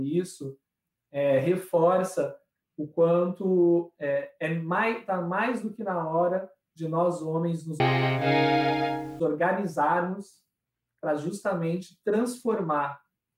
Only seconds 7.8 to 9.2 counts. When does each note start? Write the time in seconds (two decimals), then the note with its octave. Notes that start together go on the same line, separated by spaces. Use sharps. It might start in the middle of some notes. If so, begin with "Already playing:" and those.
Already playing: C3 F4 G#4 D#5 G5
8.21 C#3 D#4 A#4 F5 G#5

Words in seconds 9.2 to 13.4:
organizarmos para justamente transformar